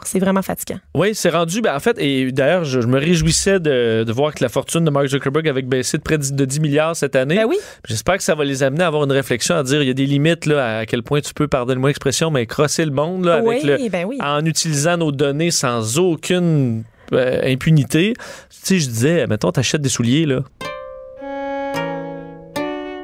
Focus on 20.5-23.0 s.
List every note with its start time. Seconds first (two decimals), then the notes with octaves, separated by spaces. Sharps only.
20.61 C5 D5
21.20 C#4
21.74 E3 A#4
22.56 D4 F#4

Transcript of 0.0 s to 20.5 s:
C'est vraiment fatigant. Oui, c'est rendu. Ben, en fait, et d'ailleurs, je, je me réjouissais de, de voir que la fortune de Mark Zuckerberg avait baissé de près de 10 milliards cette année. Ben oui. J'espère que ça va les amener à avoir une réflexion, à dire il y a des limites là, à quel point tu peux, pardonne-moi l'expression, mais crosser le monde là, avec oui, le, ben oui. en utilisant nos données sans aucune euh, impunité. Tu sais, je disais, mettons, t'achètes des souliers, là.